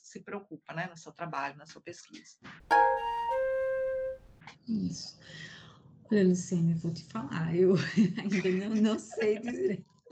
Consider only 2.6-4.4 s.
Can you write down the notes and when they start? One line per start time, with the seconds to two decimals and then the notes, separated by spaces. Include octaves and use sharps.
2.71 A#4 C5 G#5
2.96 A#5
3.30 C5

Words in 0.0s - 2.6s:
se preocupa, né, no seu trabalho, na sua pesquisa.